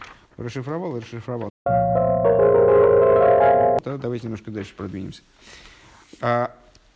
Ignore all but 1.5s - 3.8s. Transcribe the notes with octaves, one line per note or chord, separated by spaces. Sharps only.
C2 A#2 F3 C#5 F5
C5 E5
A#4 C#5
G#4 C5
G4 A#4
G#4 C5
A#4 C#5
C5 E5
E5
C#5 F5
F5 G#5